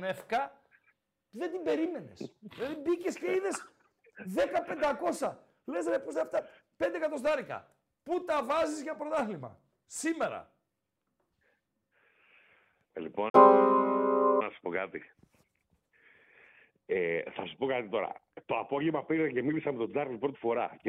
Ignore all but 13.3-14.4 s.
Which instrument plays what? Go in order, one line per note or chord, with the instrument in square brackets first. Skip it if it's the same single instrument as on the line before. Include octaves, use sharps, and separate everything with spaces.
[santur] G3 G#3 C4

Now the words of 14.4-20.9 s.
να σου πω κάτι. Ε, θα σου πω κάτι τώρα. Το απόγευμα πήγα και μίλησα με τον Τζάρλι πρώτη φορά και